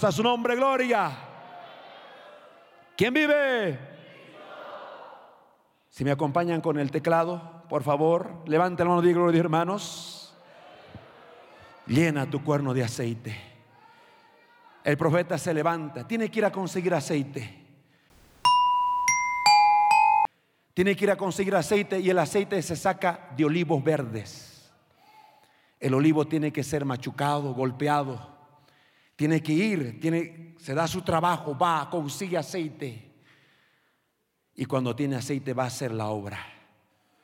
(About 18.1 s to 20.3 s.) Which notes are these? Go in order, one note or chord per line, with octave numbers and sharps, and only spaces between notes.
B5
C7
G#5
A5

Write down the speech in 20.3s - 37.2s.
Tiene que ir a conseguir aceite y el aceite se saca de olivos verdes. El olivo tiene que ser machucado, golpeado. Tiene que ir, tiene, se da su trabajo, va, consigue aceite. Y cuando tiene aceite va a hacer la obra.